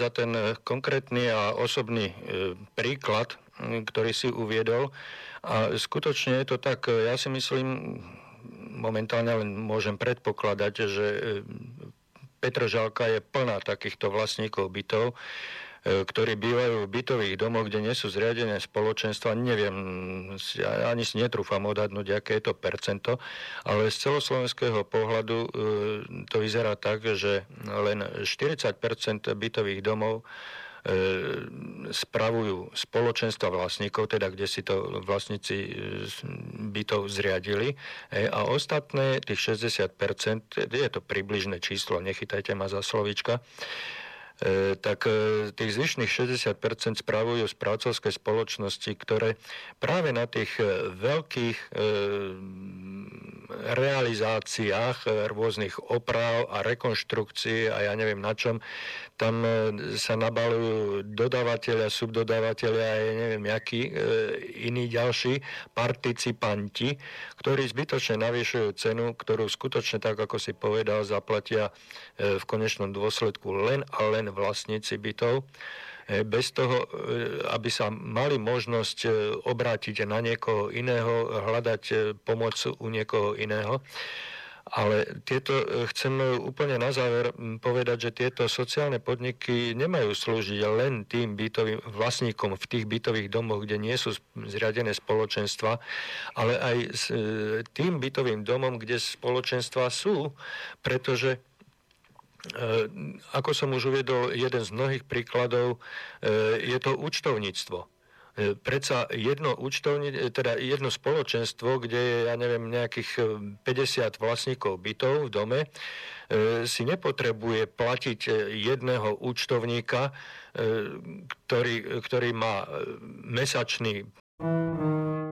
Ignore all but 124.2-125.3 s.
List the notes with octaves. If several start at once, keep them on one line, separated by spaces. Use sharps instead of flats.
E3
D#3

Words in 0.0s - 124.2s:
za ten e, konkrétny a osobný e, príklad, ktorý si uviedol. A skutočne je to tak, e, ja si myslím, momentálne len môžem predpokladať, že Petržalka je plná takýchto vlastníkov bytov, E, ktorí bývajú v bytových domoch, kde nie sú zriadené spoločenstva. Neviem, ani si netrúfam odhadnúť, aké je to percento, ale z celoslovenského pohľadu e, to vyzerá tak, že len 40% bytových domov e, spravujú spoločenstva vlastníkov, teda kde si to vlastníci bytov zriadili. A ostatné, tých 60%, je to približné číslo, nechytajte ma za slovička, E, tak e, tých zvyšných 60% spravujú správcovské spoločnosti, ktoré práve na tých e, veľkých realizáciách rôznych oprav a rekonštrukcií a ja neviem na čom, tam sa nabalujú dodávateľia, subdodávateľia a ja neviem jakí iní ďalší participanti, ktorí zbytočne navyšujú cenu, ktorú skutočne tak, ako si povedal, zaplatia v konečnom dôsledku len a len vlastníci bytov, e, bez toho, e, aby sa mali možnosť e, obrátiť na niekoho iného, hľadať pomoc u niekoho iného. Ale tieto, chcem úplne na záver povedať, že tieto sociálne podniky nemajú slúžiť len tým bytovým vlastníkom v tých bytových domoch, kde nie sú zriadené spoločenstva, ale aj tým bytovým domom, kde spoločenstva sú, pretože ako som už uvedol, jeden z mnohých príkladov e, je to účtovníctvo. E, predsa jedno účtovní, teda jedno spoločenstvo, kde je, ja neviem, nejakých 50 vlastníkov bytov v dome, si nepotrebuje platiť jedného účtovníka, ktorý, ktorý má mesačný